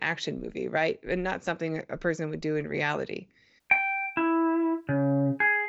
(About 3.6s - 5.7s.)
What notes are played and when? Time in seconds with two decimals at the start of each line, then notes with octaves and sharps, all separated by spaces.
3.71 G5
4.17 E4
4.89 C#3
5.40 G#4